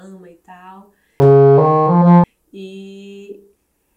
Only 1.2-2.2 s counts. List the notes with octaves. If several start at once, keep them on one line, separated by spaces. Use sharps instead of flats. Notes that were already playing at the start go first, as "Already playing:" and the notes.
Already playing: C#3
D#3
F3
F3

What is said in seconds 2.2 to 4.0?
E